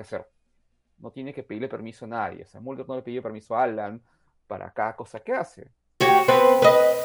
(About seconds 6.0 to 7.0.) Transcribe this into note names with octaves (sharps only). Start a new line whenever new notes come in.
F#4 G4 C#5
B3 C4 B4
B4 D#5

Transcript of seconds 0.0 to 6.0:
hacer. No tiene que pedirle permiso a nadie. O sea, Mulder no le pidió permiso a Alan para cada cosa que hace.